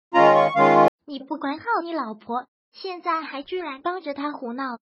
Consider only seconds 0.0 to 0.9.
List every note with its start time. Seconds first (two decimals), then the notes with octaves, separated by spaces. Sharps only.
0.14 D#3 G#3 C#4 F4 A#5
0.35 C#6
0.55 D#3 G#3 C#4 F4 F5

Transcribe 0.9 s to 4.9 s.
你不管好你老婆，现在还居然帮着他胡闹。